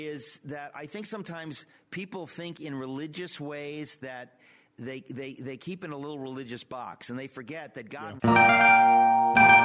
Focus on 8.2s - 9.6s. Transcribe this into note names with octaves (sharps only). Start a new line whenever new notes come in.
A#2 A#3
G5
F5
G5
A#2 G3 A#3 G5
G5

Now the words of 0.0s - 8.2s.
is that I think sometimes people think in religious ways that they, they, they keep in a little religious box and they forget that God yeah.